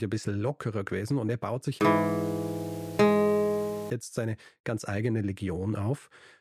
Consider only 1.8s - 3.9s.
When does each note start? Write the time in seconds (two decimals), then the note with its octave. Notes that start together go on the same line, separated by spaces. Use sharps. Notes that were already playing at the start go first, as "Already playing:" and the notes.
1.81 G#2 E3
2.99 G#3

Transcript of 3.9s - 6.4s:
jetzt seine ganz eigene Legion auf.